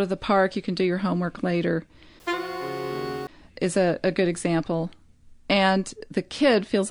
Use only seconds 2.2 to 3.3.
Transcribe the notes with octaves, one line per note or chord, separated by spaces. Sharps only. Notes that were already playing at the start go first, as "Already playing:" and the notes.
F4
F3 F#4
C#3
D#2